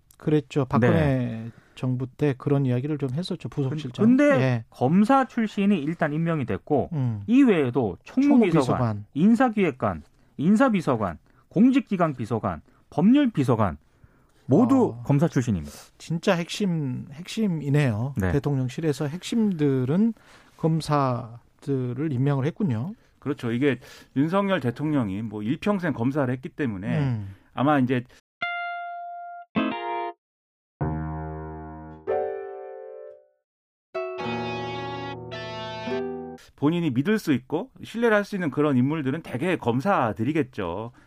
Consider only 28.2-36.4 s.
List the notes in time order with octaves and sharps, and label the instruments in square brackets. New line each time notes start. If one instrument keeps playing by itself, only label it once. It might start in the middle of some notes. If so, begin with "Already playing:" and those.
[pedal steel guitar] F5
A3 C4 D#4 E4
F4 G#4 A#4 A#5
[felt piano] D#2
G4 A4 C5 D5 F#5
[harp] F#4 E5
[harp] E2 A#2 [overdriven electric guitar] C#4
[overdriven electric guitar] E5 A5
[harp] B3 G4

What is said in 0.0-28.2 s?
그랬죠. 박근혜 정부 때 그런 이야기를 좀 했었죠. 부속실장. 근데 예. 검사 출신이 일단 임명이 됐고 음. 이 외에도 총무비서관, 총무비서관. 인사기획관, 인사비서관, 공직기강 비서관, 법률비서관 모두 어. 검사 출신입니다. 진짜 핵심 핵심이네요. 네. 대통령실에서 핵심들은 검사들을 임명을 했군요. 그렇죠. 이게 윤석열 대통령이 뭐 일평생 검사를 했기 때문에 음. 아마 이제